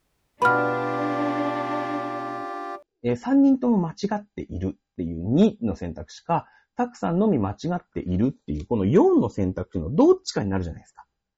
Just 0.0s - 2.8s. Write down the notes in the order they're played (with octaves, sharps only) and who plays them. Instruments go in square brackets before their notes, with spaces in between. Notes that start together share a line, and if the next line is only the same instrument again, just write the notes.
[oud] B2 B4 [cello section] D4 [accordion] F4 G4 [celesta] B5 F6